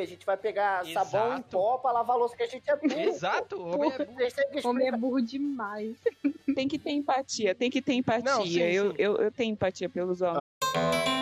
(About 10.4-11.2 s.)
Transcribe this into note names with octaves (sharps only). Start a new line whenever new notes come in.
C5
E2
E4
C4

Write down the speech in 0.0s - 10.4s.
A gente vai pegar Exato. sabão em pó pra lavar a louça que a gente é burro. Exato, o homem é burro. Homem é burro demais. Tem que ter empatia, tem que ter empatia. Não, sim, eu, sim. Eu, eu tenho empatia pelos homens.